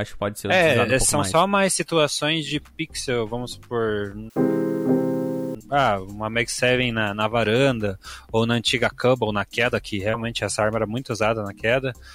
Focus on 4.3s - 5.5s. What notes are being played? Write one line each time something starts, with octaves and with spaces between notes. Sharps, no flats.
C3 E3 G#3 C4
C3 E3 G#3 C4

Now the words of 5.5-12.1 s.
Ah, uma Mag 7 na, na varanda, ou na antiga Cubble, na queda, que realmente essa arma era muito usada na queda.